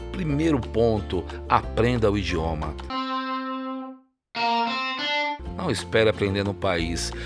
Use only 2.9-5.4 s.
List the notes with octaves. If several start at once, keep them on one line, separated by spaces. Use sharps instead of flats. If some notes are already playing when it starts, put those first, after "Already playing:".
Already playing: C4
A#3
C4
D4